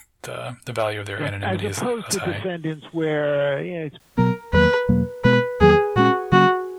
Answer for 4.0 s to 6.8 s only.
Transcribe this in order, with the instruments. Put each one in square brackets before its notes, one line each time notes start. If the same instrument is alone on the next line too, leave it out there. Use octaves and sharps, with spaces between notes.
[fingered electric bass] B2 F#3 B3 [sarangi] A#4
[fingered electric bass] E2 D#3 F#3 A#3 [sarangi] B4
[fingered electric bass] E2 B2 F#3 A#3
[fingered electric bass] B2 G#3 B3 [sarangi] B4
[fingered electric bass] E2 D#3 F#3 A#3 [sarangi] G#4
[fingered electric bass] A#2 G#3 C#4 [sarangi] F#4
[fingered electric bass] C#3 F#3 A#3 C#4 [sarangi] F#4